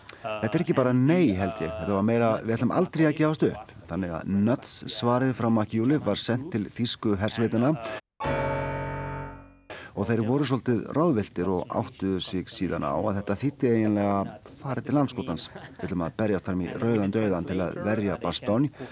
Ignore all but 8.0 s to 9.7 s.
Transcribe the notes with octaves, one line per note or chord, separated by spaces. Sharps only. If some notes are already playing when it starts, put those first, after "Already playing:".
F#1 B1 C#5 A5 C#6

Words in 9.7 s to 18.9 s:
og þeir voru svolítið ráðviltir og áttuðu sig síðan á að þetta þýtti eiginlega farið til landskotans. Við ætlum að berjast þar mjög rauðan döðan til að verja Bastón,